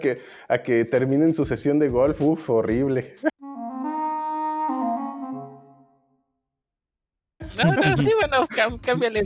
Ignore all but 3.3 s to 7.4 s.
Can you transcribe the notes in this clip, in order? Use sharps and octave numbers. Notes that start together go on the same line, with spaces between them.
C#4
A#3
C4
D#4
C4
A#3
C#4
C4
C#3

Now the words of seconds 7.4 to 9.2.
No, no, sí, bueno, cámbiale